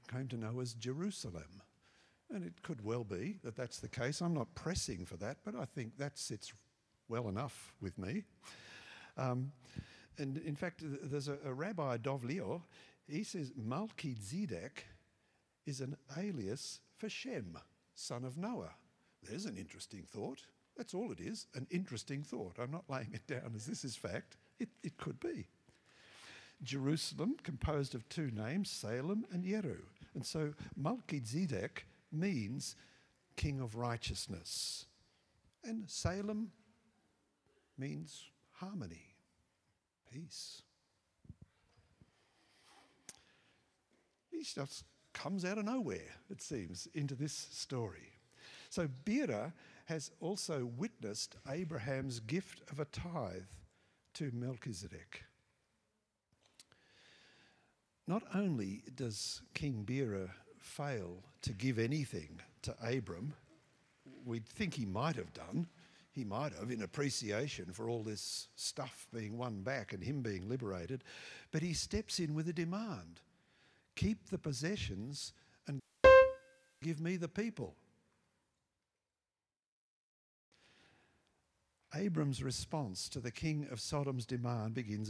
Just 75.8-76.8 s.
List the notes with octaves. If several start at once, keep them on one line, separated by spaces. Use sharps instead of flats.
C5